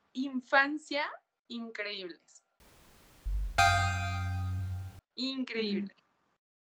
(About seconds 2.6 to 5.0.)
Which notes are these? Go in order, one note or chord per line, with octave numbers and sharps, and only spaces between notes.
G1
F#2 F5 G5 D#6